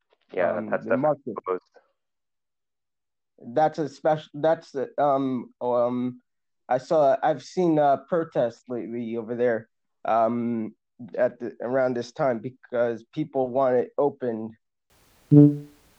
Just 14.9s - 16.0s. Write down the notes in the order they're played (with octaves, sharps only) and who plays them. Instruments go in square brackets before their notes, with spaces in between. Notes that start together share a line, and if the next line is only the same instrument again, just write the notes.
[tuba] D3